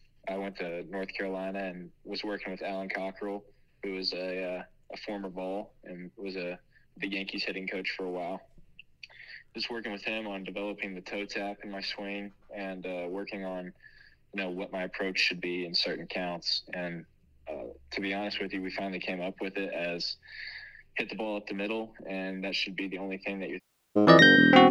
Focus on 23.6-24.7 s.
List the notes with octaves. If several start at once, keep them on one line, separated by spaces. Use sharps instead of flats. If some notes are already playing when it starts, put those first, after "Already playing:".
G#2
F2 E3 D5 D#5
F#1 G6 A#6
E1
C4 F#4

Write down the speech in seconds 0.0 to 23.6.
I went to North Carolina and was working with Alan Cockrell, who was a, uh, a former ball and was a the Yankees hitting coach for a while. Just working with him on developing the toe tap in my swing and uh, working on, you know, what my approach should be in certain counts. And uh, to be honest with you, we finally came up with it as hit the ball up the middle, and that should be the only thing that you're